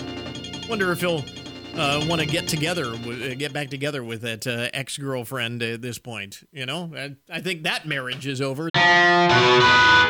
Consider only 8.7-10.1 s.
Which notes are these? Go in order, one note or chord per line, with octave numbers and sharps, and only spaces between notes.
F3
B2 F#4
G#4 B4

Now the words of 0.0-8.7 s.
Wonder if he'll uh, want to get together, uh, get back together with that uh, ex girlfriend at this point. You know, I, I, think that marriage is over.